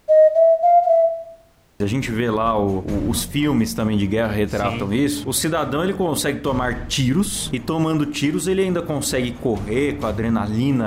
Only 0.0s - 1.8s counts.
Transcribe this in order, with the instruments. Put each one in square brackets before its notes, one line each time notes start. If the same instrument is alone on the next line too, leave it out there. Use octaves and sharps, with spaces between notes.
[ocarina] D#5
E5
F5
F5
E5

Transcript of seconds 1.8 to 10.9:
a gente vê lá o- o- os filmes também de guerra retratam isso. O cidadão ele consegue tomar tiros e tomando tiros ele ainda consegue correr com adrenalina